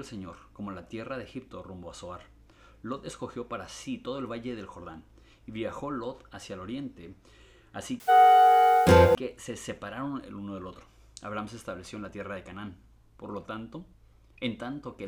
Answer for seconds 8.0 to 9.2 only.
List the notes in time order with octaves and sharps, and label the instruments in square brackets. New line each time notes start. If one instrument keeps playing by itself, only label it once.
[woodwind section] G#4 A#4 F#5
[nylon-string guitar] F2 F3 A4 [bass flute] B4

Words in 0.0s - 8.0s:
Señor, como la tierra de Egipto rumbo a Zoar. Lot escogió para sí todo el valle del Jordán, y viajó Lot hacia el oriente, así